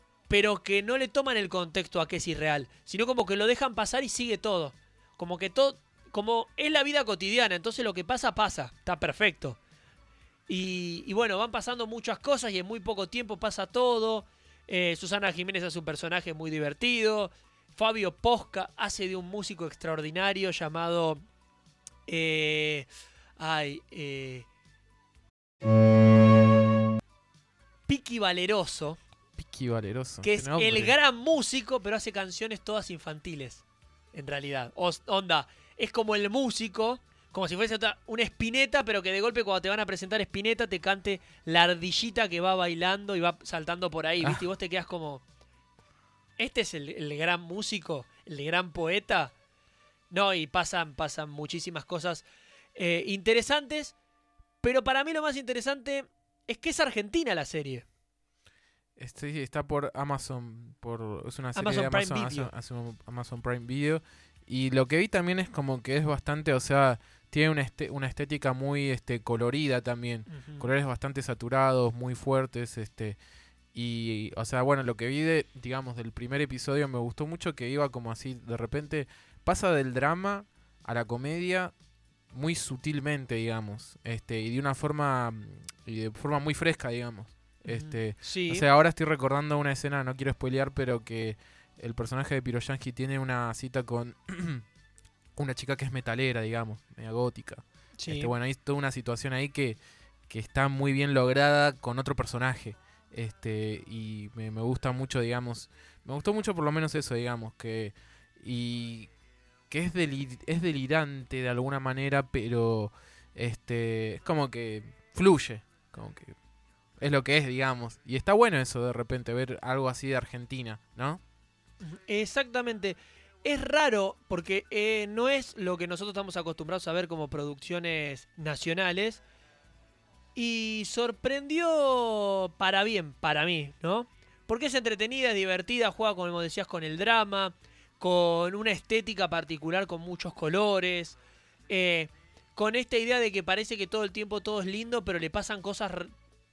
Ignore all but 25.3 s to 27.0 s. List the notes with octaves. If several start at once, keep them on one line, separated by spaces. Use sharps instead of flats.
A2 C#5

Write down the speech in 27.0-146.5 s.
Piki Valeroso, Piqui Valeroso. que es nombre. el gran músico, pero hace canciones todas infantiles, en realidad. O- onda, es como el músico, como si fuese otra- una espineta, pero que de golpe cuando te van a presentar espineta te cante la ardillita que va bailando y va saltando por ahí, ¿viste? Y vos te quedas como... Este es el, el gran músico, el gran poeta. No, y pasan, pasan muchísimas cosas eh, interesantes. Pero para mí lo más interesante es que es argentina la serie. Este, está por Amazon, por es una serie Amazon de Prime Amazon, Video. Amazon, Amazon Prime Video. Y lo que vi también es como que es bastante, o sea, tiene una, este- una estética muy este, colorida también. Colores bastante saturados, muy fuertes, este. Y, o sea, bueno, lo que vi de, digamos, del primer episodio me gustó mucho que iba como así, de repente pasa del drama a la comedia muy sutilmente, digamos, este, y de una forma, y de forma muy fresca, digamos. Este, Sí. o sea, ahora estoy recordando una escena, no quiero spoilear, pero que el personaje de Piroyansky tiene una cita con una chica que es metalera, digamos, media gótica. Sí. Este, bueno, hay toda una situación ahí que, que está muy bien lograda con otro personaje. Este, y me, me gusta mucho, digamos. Me gustó mucho por lo menos eso, digamos, que. Y que es, deli- es delirante de alguna manera, pero este es como que fluye, como que es lo que es, digamos. Y está bueno eso de repente, ver algo así de Argentina, ¿no? Exactamente. Es raro porque eh, no es lo que nosotros estamos acostumbrados a ver como producciones nacionales. Y sorprendió para bien, para mí, ¿no? Porque es entretenida, es divertida, juega, como decías, con el drama, con una estética particular, con muchos colores, eh, con esta idea de que parece que todo el tiempo todo es lindo, pero le pasan cosas